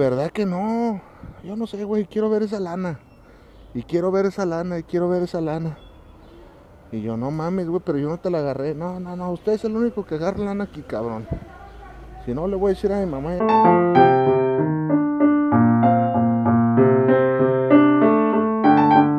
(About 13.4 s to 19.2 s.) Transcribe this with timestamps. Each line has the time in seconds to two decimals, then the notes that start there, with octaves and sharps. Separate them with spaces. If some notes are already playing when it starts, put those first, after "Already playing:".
Already playing: A3
13.49 A5
13.64 F3
13.95 C3 G5
14.26 C3
14.58 D#3
14.89 D4
15.20 D4
15.52 A#2
15.83 C4 F5
16.14 A#2
16.45 A#2
16.77 C3
17.08 C4
17.39 C3
17.70 D4
18.01 A3
18.33 A3
18.64 D3 G5
18.77 A5
18.91 G5
18.95 D3